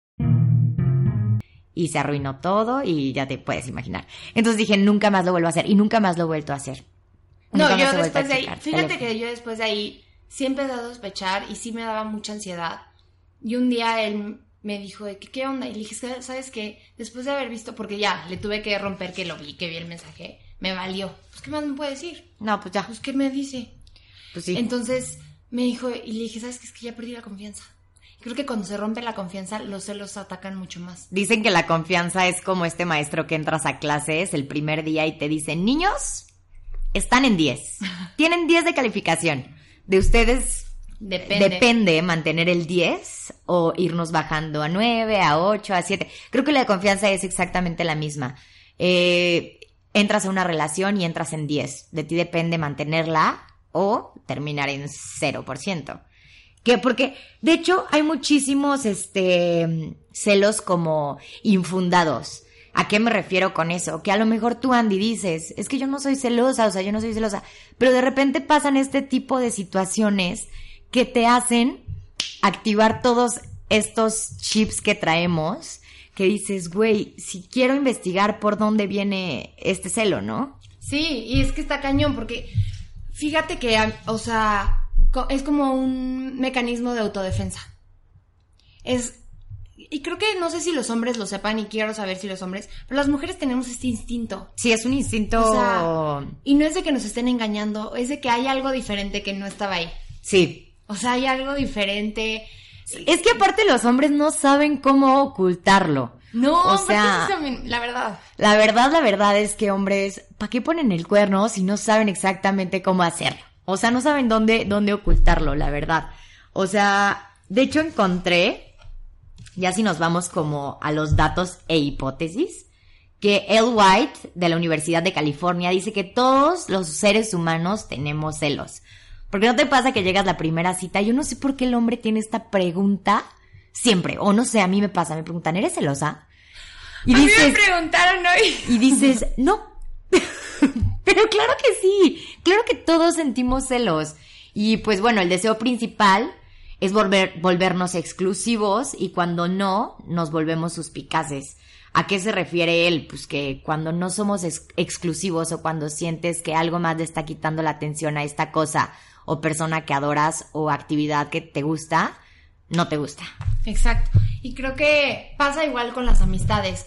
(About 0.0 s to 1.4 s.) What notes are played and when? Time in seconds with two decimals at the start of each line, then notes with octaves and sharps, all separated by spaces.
0.20 A#2 D#3 E3 A#3
0.78 C3 F3
1.06 A2 G#3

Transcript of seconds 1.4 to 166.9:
y se arruinó todo y ya te puedes imaginar. Entonces dije, nunca más lo vuelvo a hacer y nunca más lo he vuelto a hacer. No, Nunca yo después de ahí, fíjate teléfono. que yo después de ahí sí empecé a sospechar y sí me daba mucha ansiedad. Y un día él me dijo de que, ¿qué onda? Y le dije, "Es que, ¿sabes qué? Después de haber visto, porque ya, le tuve que romper que lo vi, que vi el mensaje, me valió. Pues, ¿qué más me puede decir? No, pues ya. Pues, ¿qué me dice? Pues sí. Entonces me dijo, y le dije, ¿sabes qué? Es que ya perdí la confianza. Creo que cuando se rompe la confianza, los celos atacan mucho más. Dicen que la confianza es como este maestro que entras a clases el primer día y te dicen, niños, están en 10. Tienen 10 de calificación. De ustedes Depende. depende mantener el 10 o irnos bajando a 9, a 8, a 7. Creo que la confianza es exactamente la misma. Eh, entras a una relación y entras en 10. De ti depende mantenerla o terminar en 0%. Que porque, de hecho, hay muchísimos, este, celos como infundados. ¿A qué me refiero con eso? Que a lo mejor tú, Andy, dices, es que yo no soy celosa, o sea, yo no soy celosa. Pero de repente pasan este tipo de situaciones que te hacen activar todos estos chips que traemos, que dices, güey, si quiero investigar por dónde viene este celo, ¿no? Sí, y es que está cañón, porque fíjate que, o sea, es como un mecanismo de autodefensa. Es, y creo que no sé si los hombres lo sepan y quiero saber si los hombres, pero las mujeres tenemos este instinto. Sí, es un instinto... O sea, y no es de que nos estén engañando, es de que hay algo diferente que no estaba ahí. sí, O sea, hay algo diferente. Es que aparte los hombres no saben cómo ocultarlo. No, o sea, es la verdad. la verdad, la verdad es que hombres, ¿para qué ponen el cuerno si no saben exactamente cómo hacerlo? O sea, no saben dónde, dónde ocultarlo, la verdad. O sea, de hecho encontré, ya si nos vamos como a los datos e hipótesis, que El White de la Universidad de California dice que todos los seres humanos tenemos celos. Porque no te pasa que llegas la primera cita, yo no sé por qué el hombre tiene esta pregunta siempre, o no sé, a mí me pasa, me preguntan, ¿eres celosa? Y a mí me preguntaron hoy. y dices, no. Pero claro que sí, claro que todos sentimos celos. Y pues bueno, el deseo principal es volver, volvernos exclusivos y cuando no, nos volvemos suspicaces. ¿A qué se refiere él? Pues que cuando no somos ex- exclusivos o cuando sientes que algo más le está quitando la atención a esta cosa o persona que adoras o actividad que te gusta, no te gusta. Exacto. Y creo que pasa igual con las amistades.